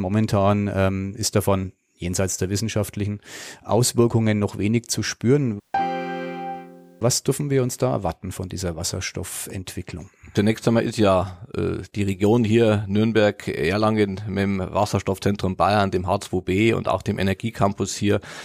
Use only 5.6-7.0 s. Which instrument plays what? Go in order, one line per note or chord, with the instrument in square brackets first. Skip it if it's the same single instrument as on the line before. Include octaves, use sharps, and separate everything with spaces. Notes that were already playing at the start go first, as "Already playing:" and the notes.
[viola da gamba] F3 C4 G4 [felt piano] G5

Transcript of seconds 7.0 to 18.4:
Was dürfen wir uns da erwarten von dieser Wasserstoffentwicklung? Zunächst einmal ist ja äh, die Region hier Nürnberg, Erlangen mit dem Wasserstoffzentrum Bayern, dem H2B und auch dem Energiecampus hier